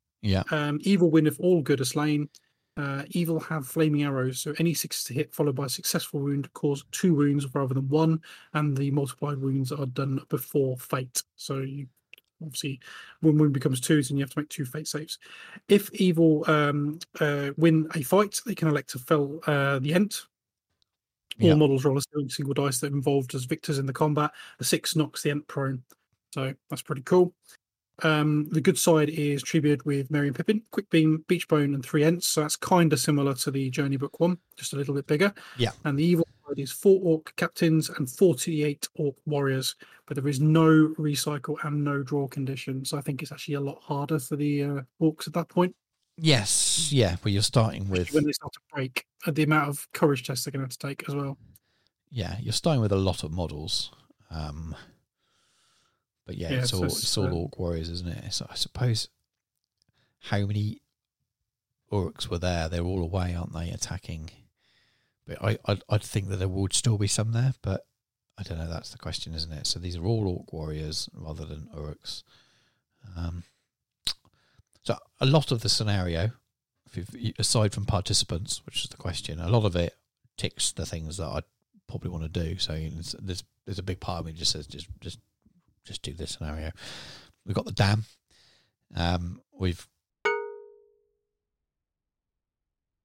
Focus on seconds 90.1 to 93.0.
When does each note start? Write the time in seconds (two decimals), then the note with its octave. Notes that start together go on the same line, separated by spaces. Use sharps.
90.25 G#4 A#4 A#5 F#6 C#7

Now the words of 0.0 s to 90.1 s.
Yeah, Um, evil win if all good are slain. Uh, evil have flaming arrows, so any six to hit followed by a successful wound cause two wounds rather than one, and the multiplied wounds are done before fate. So you obviously one wound becomes two, then you have to make two fate saves. If evil um, uh, win a fight, they can elect to fell uh, the ent. All Yeah. models roll a single- single dice that involved as victors in the combat. A six knocks the ent prone, so that's pretty cool. Um, the good side is Treebeard with Merry and Pippin, Quickbeam, Beach Bone, and three Ents. So that's kind of similar to the Journey Book one, just a little bit bigger. Yeah. And the evil side is four Orc captains and 48 Orc warriors, but there is no recycle and no draw conditions. So I think it's actually a lot harder for the uh, Orcs at that point yes, yeah. Well, you're starting with when they start to break. And the amount of courage tests they're going to have to take as well. yeah, you're starting with a lot of models. Um, but yeah, Yeah, it's so all it's, it's all orc warriors, isn't it? So I suppose how many orcs were there? They're all away, aren't they? Attacking. But I I'd, I'd think that there would still be some there, but I don't know. That's the question, isn't it? So these are all orc warriors rather than orcs. Um, so a lot of the scenario, aside from participants, which is the question, a lot of it ticks the things that I probably want to do. So there's there's a big part of me just says just just just do this scenario. We've got the dam. Um, we've